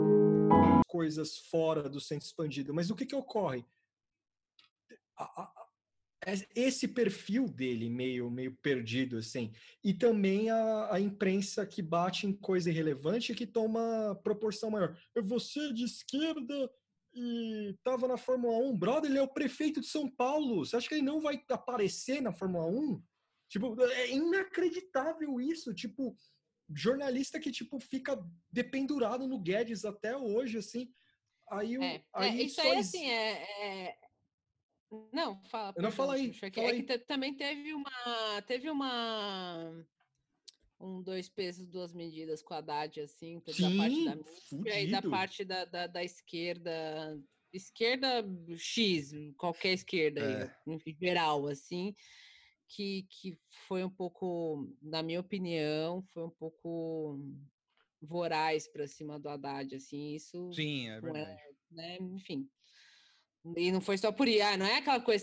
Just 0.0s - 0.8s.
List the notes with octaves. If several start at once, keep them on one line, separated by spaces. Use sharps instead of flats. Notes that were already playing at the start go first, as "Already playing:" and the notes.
Already playing: D#3 G#3 D#4
F#2 E3 B3 G#5 B5